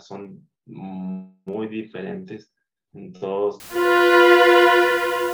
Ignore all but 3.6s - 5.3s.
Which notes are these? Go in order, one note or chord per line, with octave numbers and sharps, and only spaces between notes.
F4 B4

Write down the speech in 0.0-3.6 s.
son muy diferentes. Entonces,